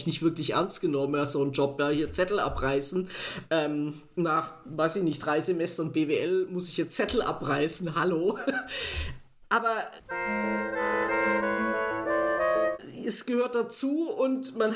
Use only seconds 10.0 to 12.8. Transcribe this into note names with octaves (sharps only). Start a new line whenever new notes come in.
F3 A#4 C5
G#3
A2
A2
C5
G#3 A4 B4
A2
A2 A#4 C5
G#3
A2 B4 C#5
A3
A3
A2
A2 C5 D5
F3
F3 C#5 D#5
A2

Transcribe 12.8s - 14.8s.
es gehört dazu und man